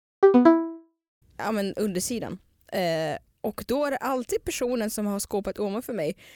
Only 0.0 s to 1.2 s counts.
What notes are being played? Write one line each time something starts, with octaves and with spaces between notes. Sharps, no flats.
G4
B3
E4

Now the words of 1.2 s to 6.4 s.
ja, men undersidan. Eh, och då är det alltid personen som har skåpet ovanför mig